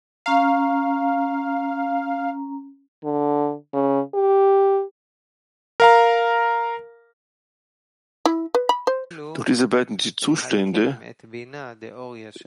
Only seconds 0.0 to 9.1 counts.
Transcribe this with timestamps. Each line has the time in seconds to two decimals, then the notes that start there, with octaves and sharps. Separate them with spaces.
0.26 C#4 F5 A#5
3.04 D3
3.74 C#3
4.14 G4
5.80 A#4 F5 A#5
8.26 E4
8.55 B4
8.69 B5
8.87 C5